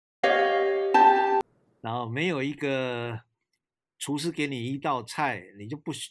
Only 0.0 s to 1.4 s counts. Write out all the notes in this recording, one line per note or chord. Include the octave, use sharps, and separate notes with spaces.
G4 C#5 D#5 F5
G4 A5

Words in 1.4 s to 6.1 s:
然后没有一个。厨师给你一道菜，你就不